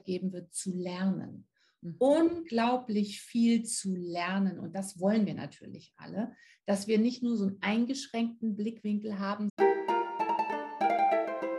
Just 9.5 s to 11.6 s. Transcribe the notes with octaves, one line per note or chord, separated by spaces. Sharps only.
E4 G4 A#4
F4 A#4 A#5
E4 A4 A5
A#5
A5
D4 A4
E4 A#4 G5
F5
G5
E4 A4 E5
C5
E4 C5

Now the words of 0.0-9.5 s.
geben wird zu lernen. Mhm. Unglaublich viel zu lernen. Und das wollen wir natürlich alle, dass wir nicht nur so einen eingeschränkten Blickwinkel haben,